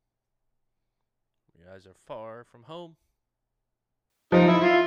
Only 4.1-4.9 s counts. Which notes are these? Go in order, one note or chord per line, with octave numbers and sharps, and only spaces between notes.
F3 D#4
E4
F4